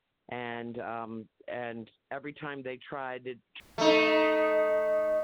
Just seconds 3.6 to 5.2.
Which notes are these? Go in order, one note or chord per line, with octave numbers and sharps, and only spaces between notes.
A3 D#4